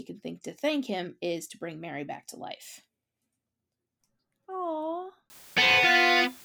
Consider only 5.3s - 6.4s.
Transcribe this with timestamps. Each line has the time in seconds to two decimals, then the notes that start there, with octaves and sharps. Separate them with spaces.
5.58 B3 A4 C5
5.84 F4